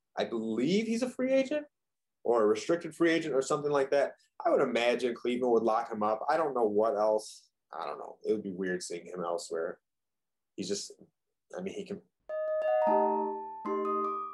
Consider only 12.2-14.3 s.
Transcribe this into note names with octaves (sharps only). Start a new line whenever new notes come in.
D#5
D#5
D#5
F#5
A#5
A3 D#4 G4 A5
A3 D#4 G4 C6
D#6
D6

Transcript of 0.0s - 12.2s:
I believe he's a free agent or a restricted free agent or something like that. I would imagine Cleveland would lock him up. I don't know what else. I don't know. It would be weird seeing him elsewhere. He's just, I mean, he can,